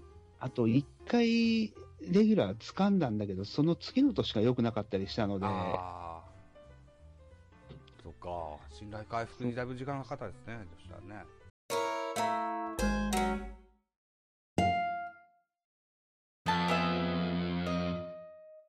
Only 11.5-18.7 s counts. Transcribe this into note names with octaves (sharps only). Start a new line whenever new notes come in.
E4 A#4 C#5
A3 E4 F5 A#5
G#1 G#3 C5 G#5
F#3 C#4
F5
F2 B3 A5
B3 G#4 E5
D#5